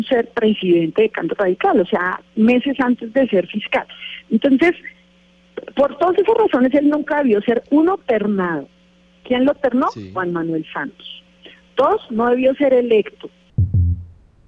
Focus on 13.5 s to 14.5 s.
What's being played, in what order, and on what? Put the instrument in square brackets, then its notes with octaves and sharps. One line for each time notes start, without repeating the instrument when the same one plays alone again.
[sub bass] F2
F2